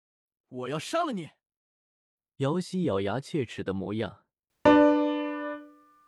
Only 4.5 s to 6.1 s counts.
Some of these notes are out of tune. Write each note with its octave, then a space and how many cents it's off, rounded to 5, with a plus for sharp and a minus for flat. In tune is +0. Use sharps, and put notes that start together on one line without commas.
D4 +15 B4 +0 D5 +0